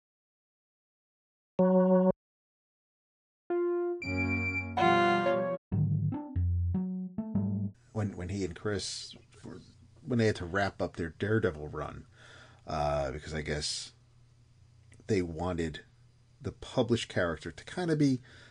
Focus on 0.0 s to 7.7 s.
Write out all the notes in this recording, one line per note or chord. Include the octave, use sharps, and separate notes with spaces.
F#3
F4
F#2 A#3 C#4 D7
B2 F3 G3 F4 F#5
C#5
G#2 D3 D#3 F#3
C4 D4
F2
F#3
A3
G#2 F#3 G3 A3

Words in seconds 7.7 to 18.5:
when when he and Chris were, when they had to wrap up their Daredevil run uh, because I guess they wanted the published character to kind of be